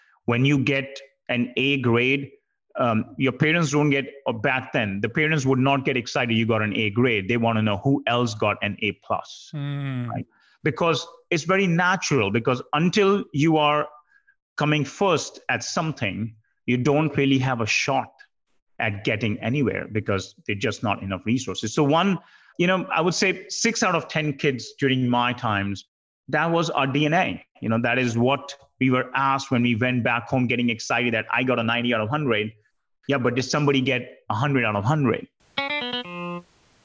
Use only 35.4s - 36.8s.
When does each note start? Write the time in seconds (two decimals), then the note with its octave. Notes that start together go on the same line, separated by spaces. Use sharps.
35.58 C#4
35.70 D4
35.81 B3
35.93 B3
36.05 F3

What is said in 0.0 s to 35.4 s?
when you get an A grade, um, your parents don't get, or back then, the parents would not get excited you got an A grade. They want to know who else got an A plus, mm. right? Because it's very natural. Because until you are coming first at something, you don't really have a shot at getting anywhere because there's just not enough resources. So one, you know, I would say six out of ten kids during my times that was our DNA. You know, that is what we were asked when we went back home getting excited that I got a 90 out of 100. Yeah, but did somebody get 100 out of 100?